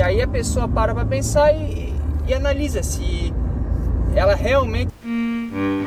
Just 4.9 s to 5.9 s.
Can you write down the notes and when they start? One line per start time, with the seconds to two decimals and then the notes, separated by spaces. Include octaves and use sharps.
5.03 A#3
5.53 G2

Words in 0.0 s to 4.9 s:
aí a pessoa para pra pensar e, e analisa se ela realmente